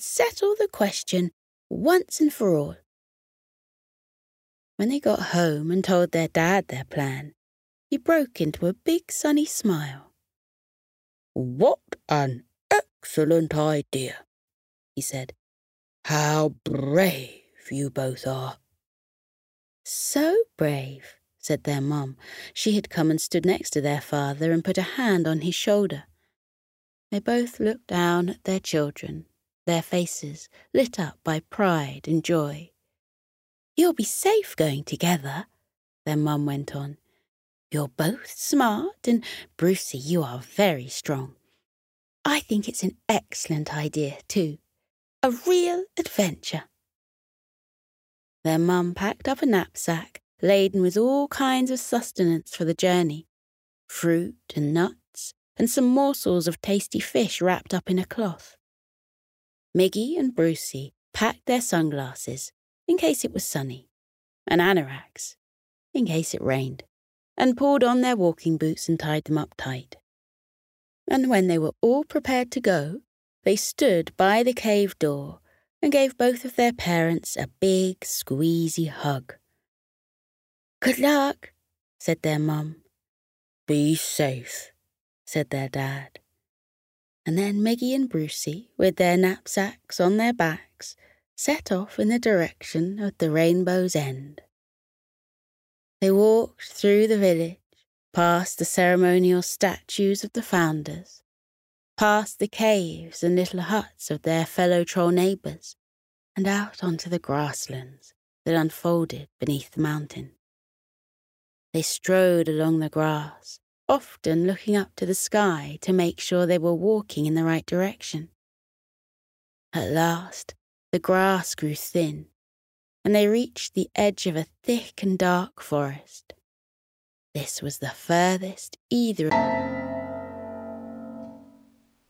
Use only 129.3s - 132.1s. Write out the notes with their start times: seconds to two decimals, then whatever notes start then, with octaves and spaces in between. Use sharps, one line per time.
129.31 F#1 C4 E5 A5 A#5 B6